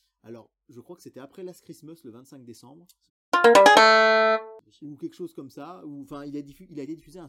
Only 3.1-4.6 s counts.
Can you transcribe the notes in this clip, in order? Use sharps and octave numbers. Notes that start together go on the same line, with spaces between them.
F4
A#3
G3
G#4
A3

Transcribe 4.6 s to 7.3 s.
Ou quelque chose comme ça, ou enfin il a, diffu- il a été diffusé un